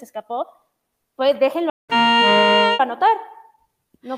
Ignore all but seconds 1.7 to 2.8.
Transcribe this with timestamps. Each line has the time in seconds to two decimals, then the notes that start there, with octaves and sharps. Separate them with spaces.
1.92 A#3 A#4
2.25 G#3